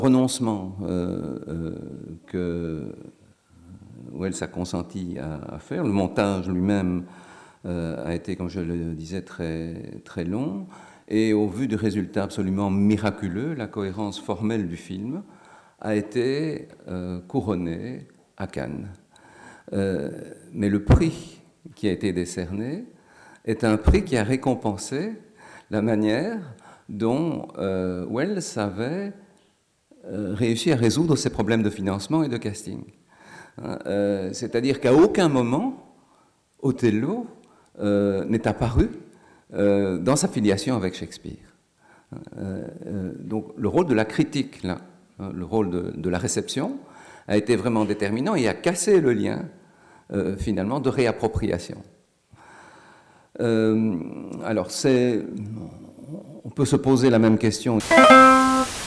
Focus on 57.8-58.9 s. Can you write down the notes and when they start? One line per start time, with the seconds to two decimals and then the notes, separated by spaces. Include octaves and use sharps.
57.91 E4
57.97 C4
58.04 D#5
58.10 C4